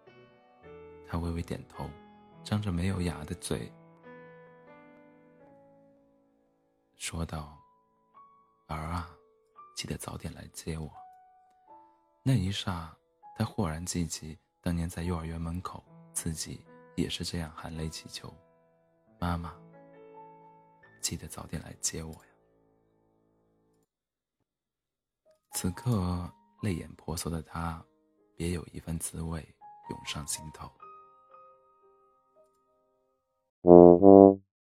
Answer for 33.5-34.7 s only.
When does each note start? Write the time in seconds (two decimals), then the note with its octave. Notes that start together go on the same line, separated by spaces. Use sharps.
33.67 F2
34.02 G2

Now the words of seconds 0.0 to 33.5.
：“他微微点头，张着没有牙的嘴。”说道：“儿啊，记得早点来接我。”那一刹，他豁然记起当年在幼儿园门口，自己也是这样含泪祈求：“妈妈，记得早点来接我呀。”此刻，泪眼婆娑的他，别有一份滋味涌上心头。